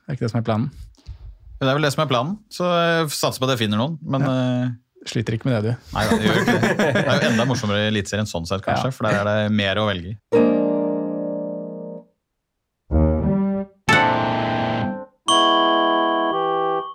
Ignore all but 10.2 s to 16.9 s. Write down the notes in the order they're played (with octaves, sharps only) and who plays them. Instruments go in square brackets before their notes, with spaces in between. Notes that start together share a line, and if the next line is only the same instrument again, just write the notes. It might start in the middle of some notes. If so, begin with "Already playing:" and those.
[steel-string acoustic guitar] F3 G#3 A#3 D4 A#4 D5
[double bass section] D#2
G3
[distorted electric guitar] A#2 G#3 [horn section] E3 G5 [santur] C4 D4 [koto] A4 F#5
[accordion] G#3 B3 E4 [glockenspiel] C#6 F#7 G7
[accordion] E3 G4